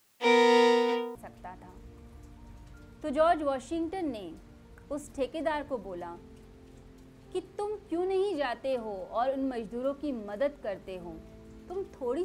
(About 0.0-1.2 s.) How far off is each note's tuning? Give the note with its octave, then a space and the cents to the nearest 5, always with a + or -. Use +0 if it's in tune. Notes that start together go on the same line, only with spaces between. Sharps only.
B3 +0 A#4 +0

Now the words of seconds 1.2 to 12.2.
सकता था। तो जॉर्ज वॉशिंगटन ने उस ठेकेदार को बोला कि तुम क्यों नहीं जाते हो और उन मजदूरों की मदद करते हो? तुम थोड़ी